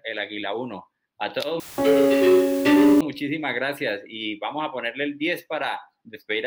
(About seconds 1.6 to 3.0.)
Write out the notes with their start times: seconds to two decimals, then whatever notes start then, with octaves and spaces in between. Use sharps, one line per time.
1.78 C#4
1.85 A4
1.96 G#4
2.10 G4
2.22 F#4
2.65 D4 G4
2.78 G#4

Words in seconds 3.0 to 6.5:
muchísimas gracias y vamos a ponerle el 10 para despedir